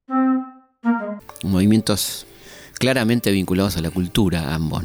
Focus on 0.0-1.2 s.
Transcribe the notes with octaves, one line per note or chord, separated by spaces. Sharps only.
C4
A#3
G#3